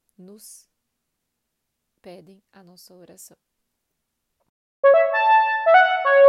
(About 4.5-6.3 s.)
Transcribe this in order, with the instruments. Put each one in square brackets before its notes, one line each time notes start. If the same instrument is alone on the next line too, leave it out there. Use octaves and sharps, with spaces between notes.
[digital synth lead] C#5
E5
A5
E5
F#5
C#5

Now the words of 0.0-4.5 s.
nos pedem a nossa oração.